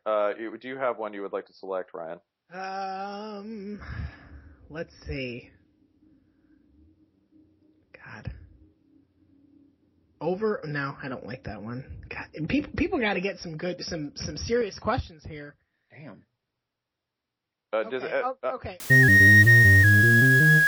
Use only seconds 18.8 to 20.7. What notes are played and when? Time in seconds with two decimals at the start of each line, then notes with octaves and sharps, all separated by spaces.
18.90 C3 A#6
19.03 G#6
19.08 G2 A#6
19.20 G2
19.27 G#2
19.45 A#2 A#6
19.64 G2
19.84 G#2 G#6
20.03 A#2
20.22 C3
20.40 D#3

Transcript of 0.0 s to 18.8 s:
Uh, do you have one you would like to select, Ryan? Um, let's see. God. Over? No, I don't like that one. God, and people people got to get some good, some some serious questions here. Damn. Uh, Okay, does, uh, I'll, uh, okay.